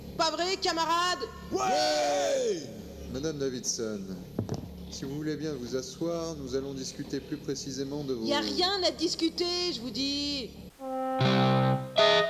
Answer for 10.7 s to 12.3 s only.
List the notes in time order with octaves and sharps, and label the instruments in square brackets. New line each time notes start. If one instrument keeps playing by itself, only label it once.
[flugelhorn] C4
[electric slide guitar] C3 G3
[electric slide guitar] G#4 E5 [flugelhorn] D#5